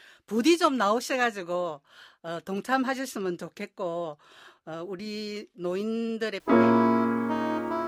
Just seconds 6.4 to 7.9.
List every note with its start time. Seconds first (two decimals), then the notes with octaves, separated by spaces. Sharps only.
6.47 A#2 A#3 C#4 E4 G#4
7.29 D#4
7.70 E4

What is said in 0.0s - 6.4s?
부디 좀 나오셔가지고 어, 동참하셨으면 좋겠고 어, 우리 노인들의